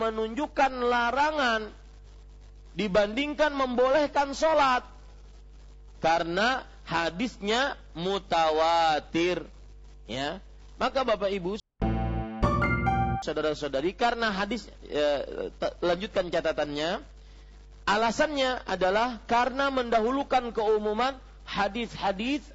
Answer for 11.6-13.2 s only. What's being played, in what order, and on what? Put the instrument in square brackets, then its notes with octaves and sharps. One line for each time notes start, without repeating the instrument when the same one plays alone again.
[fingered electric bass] A#1 [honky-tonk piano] A2
[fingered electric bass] B1 E2 A#2 [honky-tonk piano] D5 C#6 D6
[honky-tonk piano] F6 C7
G5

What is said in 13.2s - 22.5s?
saudara-saudari, karena hadis e, lanjutkan catatannya, alasannya adalah karena mendahulukan keumuman hadis-hadis